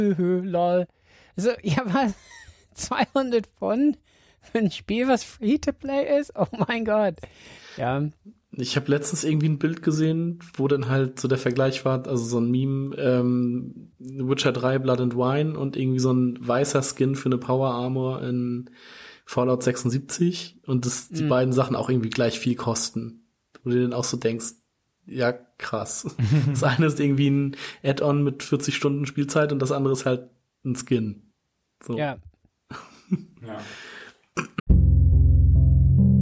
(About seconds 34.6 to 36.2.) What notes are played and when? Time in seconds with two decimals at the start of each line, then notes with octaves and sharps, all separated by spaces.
34.69 C2 F2
35.12 C2
35.55 C3
35.98 G3